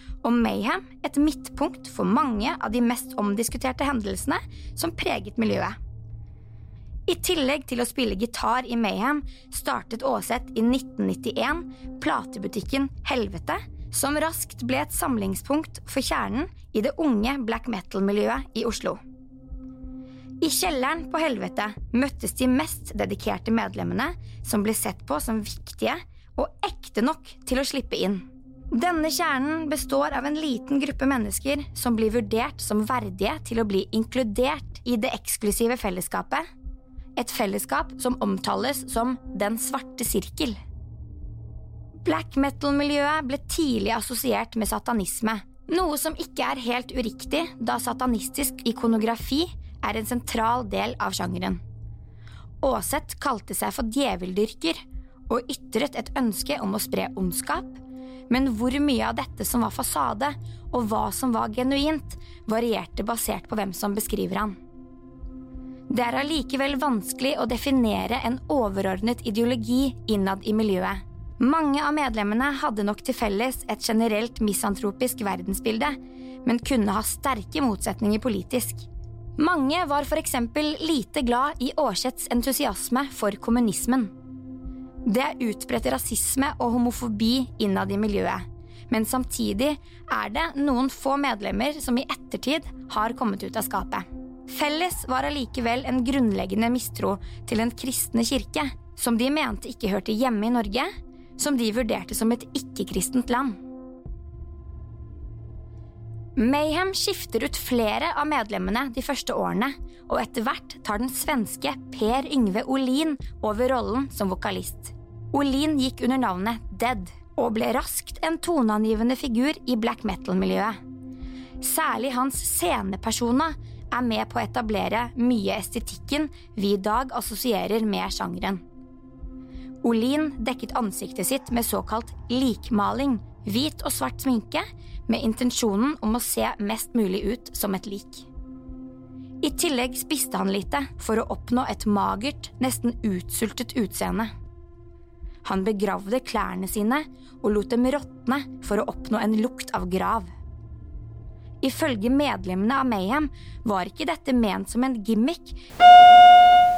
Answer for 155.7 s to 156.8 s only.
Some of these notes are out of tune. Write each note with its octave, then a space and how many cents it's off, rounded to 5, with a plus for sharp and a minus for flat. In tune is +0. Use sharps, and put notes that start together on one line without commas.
F5 +45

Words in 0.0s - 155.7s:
og Mayhem et midtpunkt for mange av de mest omdiskuterte hendelsene som preget miljøet. I tillegg til å spille gitar i Mayhem startet Aarseth i 1991 platebutikken Helvete, som raskt ble et samlingspunkt for kjernen i det unge black metal-miljøet i Oslo. I kjelleren på Helvete møttes de mest dedikerte medlemmene, som ble sett på som viktige og ekte nok til å slippe inn. Denne kjernen består av en liten gruppe mennesker som blir vurdert som verdige til å bli inkludert i det eksklusive fellesskapet et fellesskap som omtales som Den svarte sirkel. Black metal-miljøet ble tidlig assosiert med satanisme, Noe som ikke er helt uriktig, da satanistisk ikonografi er en sentral del av sjangeren. Aarseth kalte seg for djeveldyrker og ytret et ønske om å spre ondskap, men hvor mye av dette som var fasade, og hva som var genuint, varierte basert på hvem som beskriver han. Det er allikevel vanskelig å definere en overordnet ideologi innad i miljøet. Mange av medlemmene hadde nok til felles et generelt misantropisk verdensbilde, men kunne ha sterke motsetninger politisk. Mange var eksempel lite glad i Aarseths entusiasme for kommunismen. Det er utbredt rasisme og homofobi innad i miljøet, men samtidig er det noen få medlemmer som i ettertid har kommet ut av skapet. Felles var allikevel en grunnleggende mistro til den kristne kirke, som de mente ikke hørte hjemme i Norge, som de vurderte som et ikke-kristent land. Mayhem skifter ut flere av medlemmene de første årene, og etter hvert tar den svenske Per Yngve Olin over rollen som vokalist. Olin gikk under navnet Dead, og ble raskt en toneangivende figur i black metal-miljøet. Særlig hans scenepersona er med på å etablere mye estetikken vi i dag assosierer med sjangeren. Olin dekket ansiktet sitt med såkalt likmaling, hvit og svart sminke, med intensjonen om å se mest mulig ut som et lik. I tillegg spiste han lite for å oppnå et magert, nesten utsultet utseende. Han begravde klærne sine og lot dem råtne for å oppnå en lukt av grav. Ifølge medlemmene av Mayhem var ikke dette ment som en gimmick